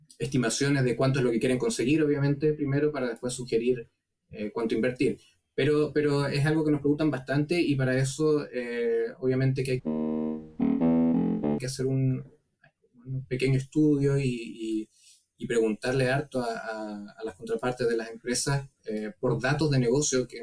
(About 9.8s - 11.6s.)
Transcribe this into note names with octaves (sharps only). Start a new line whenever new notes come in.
D#2
D#1
E2
F1
D2